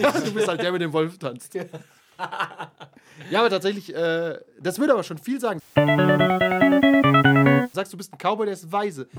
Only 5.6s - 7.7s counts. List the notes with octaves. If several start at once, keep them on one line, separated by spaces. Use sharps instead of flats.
D3 D5
E5
F#3 C#5
D5
F#3 E5
F#5
F#3 E5
F#5
C#4 E5
D5
C#4 E5
E5
C#3 D5
E5
C#3 F#5
E5
B3 C#5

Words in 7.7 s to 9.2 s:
Sagst du bist ein Cowboy, der ist weise.